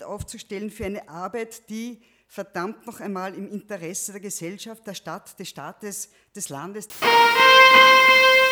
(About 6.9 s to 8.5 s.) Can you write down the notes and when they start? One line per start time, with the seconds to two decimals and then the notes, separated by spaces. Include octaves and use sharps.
7.02 A#4
7.37 C5
7.72 C5
8.07 C5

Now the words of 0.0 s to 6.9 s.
aufzustellen für eine Arbeit, die verdammt noch einmal im Interesse der Gesellschaft, der Stadt, des Staates, des Landes,